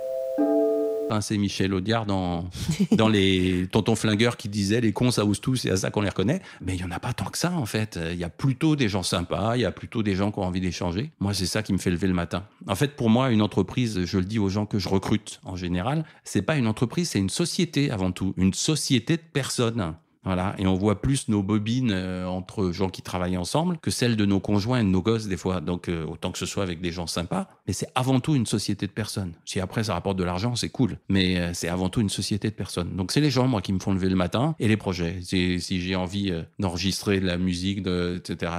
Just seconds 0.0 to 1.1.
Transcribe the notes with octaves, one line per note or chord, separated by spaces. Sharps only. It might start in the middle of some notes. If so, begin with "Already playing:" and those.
Already playing: C5 E5
D4 A4 E5